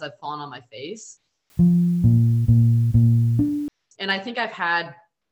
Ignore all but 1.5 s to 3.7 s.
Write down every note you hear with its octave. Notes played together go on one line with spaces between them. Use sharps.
F3
A#2
A#2
A#2
D4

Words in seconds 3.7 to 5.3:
And I think I've had